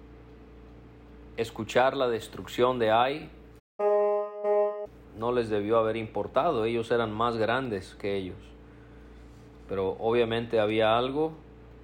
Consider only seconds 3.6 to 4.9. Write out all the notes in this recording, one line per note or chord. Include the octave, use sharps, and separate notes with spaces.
G#3
G#3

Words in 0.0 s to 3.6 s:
Escuchar la destrucción de Ai